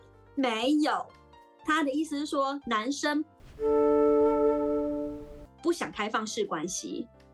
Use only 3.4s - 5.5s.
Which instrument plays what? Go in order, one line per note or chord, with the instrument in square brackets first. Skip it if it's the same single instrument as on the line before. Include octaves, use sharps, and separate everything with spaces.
[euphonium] D4 [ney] A4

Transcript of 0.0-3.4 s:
没有。他的意思是说，男生